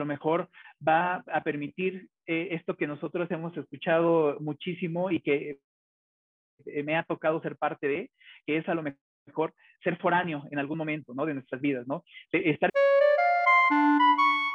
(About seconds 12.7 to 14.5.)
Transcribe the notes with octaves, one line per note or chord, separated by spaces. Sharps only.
C#5
D5
F5
C6
D4
B5
C#6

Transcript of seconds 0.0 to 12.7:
mejor va a permitir eh, esto que nosotros hemos escuchado muchísimo y que eh, me ha tocado ser parte de, que es a lo mejor ser foráneo en algún momento, ¿no? De nuestras vidas, ¿no? estar